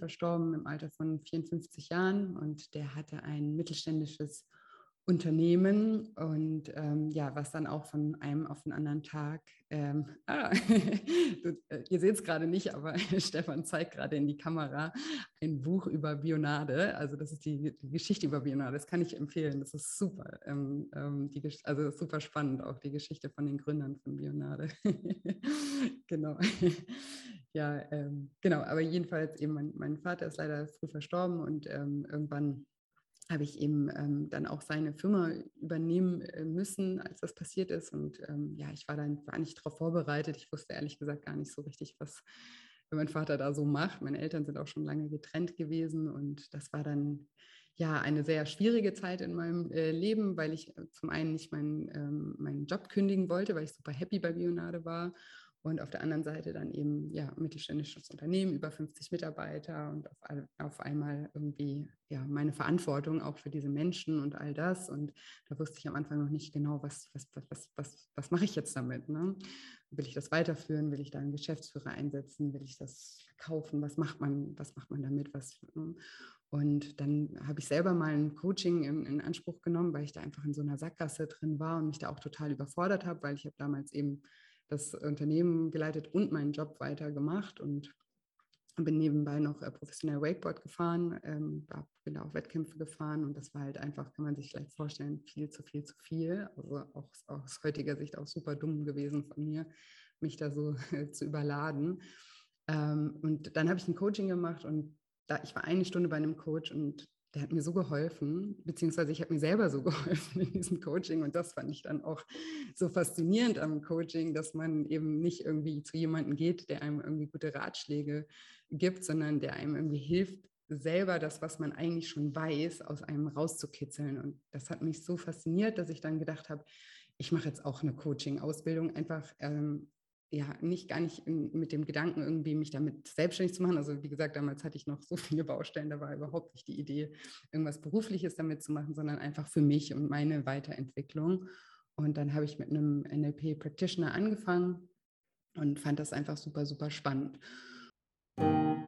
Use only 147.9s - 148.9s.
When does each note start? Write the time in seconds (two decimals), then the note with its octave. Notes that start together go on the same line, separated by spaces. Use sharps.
148.38 C3 D#3 A#3